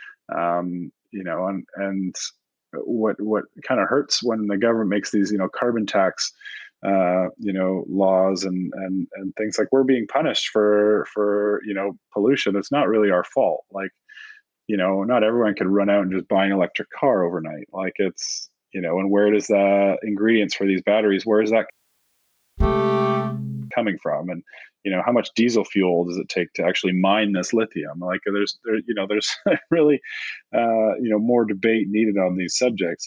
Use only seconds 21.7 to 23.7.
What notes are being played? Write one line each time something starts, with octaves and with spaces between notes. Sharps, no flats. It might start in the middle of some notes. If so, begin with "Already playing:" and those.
C3 G#3 A3 G4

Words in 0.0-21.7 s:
Um, you know, and, and what, what kind of hurts when the government makes these, you know, carbon tax uh, you know laws and and and things like we're being punished for for you know pollution. It's not really our fault. Like you know not everyone can run out and just buy an electric car overnight. Like it's you know and where does the ingredients for these batteries where is that